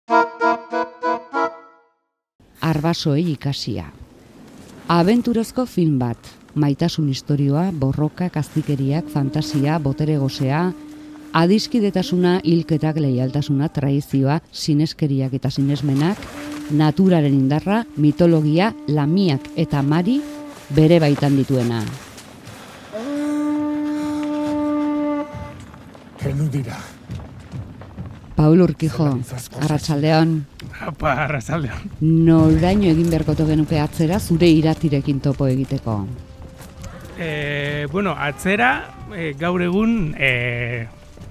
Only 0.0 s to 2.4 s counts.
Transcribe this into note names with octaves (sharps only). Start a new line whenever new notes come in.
A#3 E4 A#4
A#3 E4 A#4
A#3 E4 B4
A#3 E4 B4
C#4 E4 A#4 E5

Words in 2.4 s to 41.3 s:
arbasoei ikasia. Abenturozko film bat, maitasun istorioa, borroka, kaztikeriak, fantasia, botere gozea, adiskidetasuna, hilketak, leialtasuna, traizioa, sineskeriak eta sinesmenak, naturaren indarra, mitologia, lamiak eta mari bere baitan dituena. Heldu dira. Paul Urkijo, arratsaldeon, Apa, arrazaldean. noraino egin beharkoto genuke atzera zure iratirekin topo egiteko. E, bueno, atzera, e, gaur egun, e,